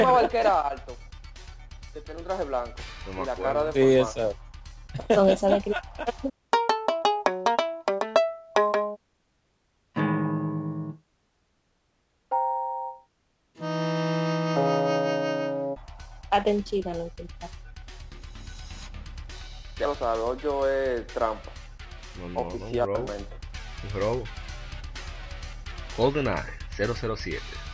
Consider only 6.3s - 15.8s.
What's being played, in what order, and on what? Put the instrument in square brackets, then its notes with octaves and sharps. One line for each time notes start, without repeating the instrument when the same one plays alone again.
[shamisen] A#4
A4
E4
G#4
F#3
A#3
E4
G3
A3
E5
G#3
G#3
[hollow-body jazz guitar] A2 D#3 E3 G#3
[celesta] C5 G5 A#5
[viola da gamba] E3 [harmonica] D#4
[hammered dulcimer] C#3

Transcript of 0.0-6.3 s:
llamaba el que era alto? Que tenía un traje blanco. No y me la cara de Sí, exacto. Con esa de